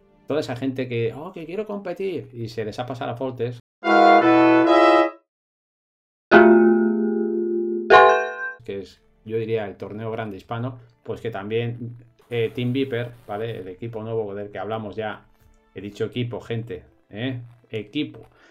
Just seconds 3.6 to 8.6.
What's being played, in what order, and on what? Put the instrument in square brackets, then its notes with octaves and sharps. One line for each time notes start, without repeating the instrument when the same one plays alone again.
[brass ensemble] G#3 E4 F#4 A#4 B4 F5
B2 E4 A4 B4
E4 F4 G#4 C#5 D#5 E5
[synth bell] A3 B3 F4 G4 G#4
G4 A4 B4 E5 C6
G6